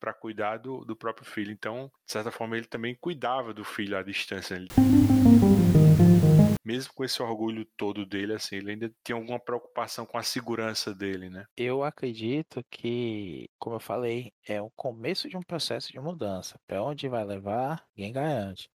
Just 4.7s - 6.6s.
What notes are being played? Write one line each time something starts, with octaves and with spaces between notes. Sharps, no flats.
G#2 C4
D4
G#2
C4
G#2 A#3
G3
G#2
F3
G#2 D#3
G#2 F3
G#2 D#3
G#3